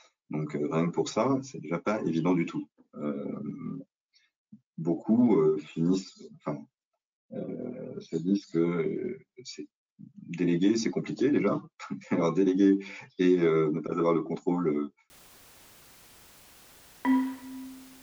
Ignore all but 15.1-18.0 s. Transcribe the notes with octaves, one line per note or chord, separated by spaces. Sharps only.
C4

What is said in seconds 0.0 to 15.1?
Donc rien que pour ça, c'est déjà pas évident du tout. beaucoup finissent, enfin, se disent que c'est déléguer, c'est compliqué déjà. Alors déléguer et ne pas avoir le contrôle